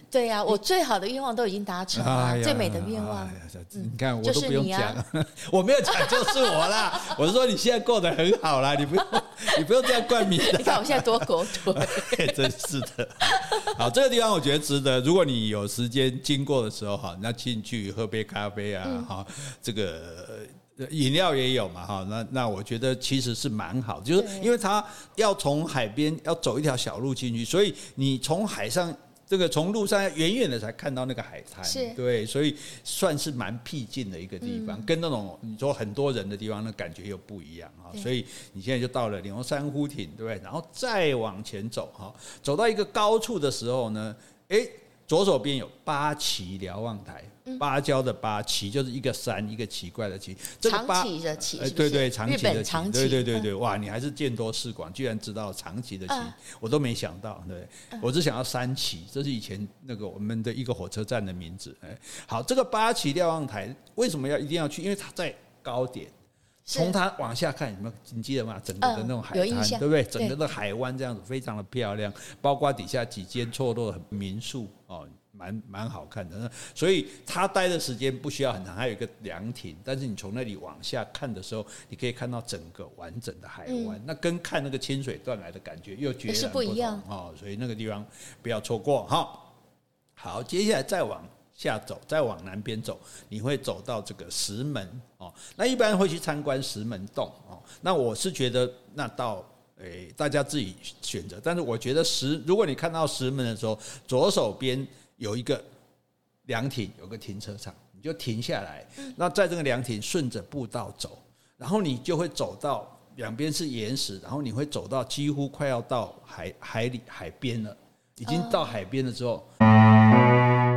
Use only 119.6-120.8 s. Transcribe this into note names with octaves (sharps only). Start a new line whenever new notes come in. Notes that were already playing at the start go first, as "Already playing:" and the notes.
Already playing: A2
B2